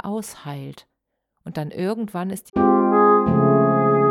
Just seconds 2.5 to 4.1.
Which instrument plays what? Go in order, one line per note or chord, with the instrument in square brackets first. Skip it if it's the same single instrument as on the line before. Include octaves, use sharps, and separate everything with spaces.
[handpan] G#3 C4 F4 [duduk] G4
[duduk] G#4
[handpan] C#3 F3 A3 [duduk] G#4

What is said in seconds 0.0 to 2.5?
ausheilt. Und dann irgendwann ist